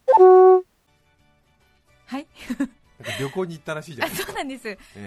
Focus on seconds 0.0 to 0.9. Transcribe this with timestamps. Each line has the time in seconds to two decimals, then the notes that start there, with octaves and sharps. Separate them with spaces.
0.08 C5
0.13 A5
0.19 F#4